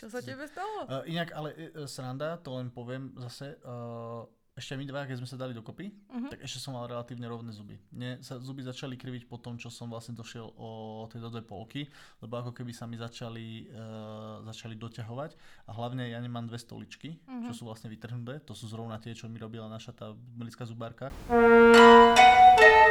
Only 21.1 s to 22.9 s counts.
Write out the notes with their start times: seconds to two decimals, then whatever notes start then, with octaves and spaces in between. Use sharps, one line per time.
21.30 A#3
21.74 B5 D#6 F#6
22.16 B4 F#5
22.58 A4 D#5 A5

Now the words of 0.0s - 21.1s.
Čo sa tebe stalo? Uh, inak, ale uh, sranda, to len poviem zase, uh, ešte my dva, keď sme sa dali dokopy, uh-huh. tak ešte som mal relatívne rovné zuby. Mne sa zuby začali kriviť po tom, čo som vlastne došiel o tieto dve polky, lebo ako keby sa mi začali, uh, začali doťahovať a hlavne ja nemám dve stoličky, uh-huh. čo sú vlastne vytrhnuté, to sú zrovna tie, čo mi robila naša tá melická zubárka,